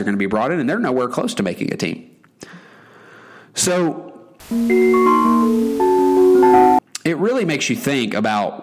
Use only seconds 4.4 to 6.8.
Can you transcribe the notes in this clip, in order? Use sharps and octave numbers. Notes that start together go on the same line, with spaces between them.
A#3
F#4 C7
C7
A#3
C#6
D#4 C6
A#3
A4
C#4
F#4 A5
C#4
F#4
C4
A5
D#4 F#5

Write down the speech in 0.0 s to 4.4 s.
are going to be brought in, and they're nowhere close to making a team. So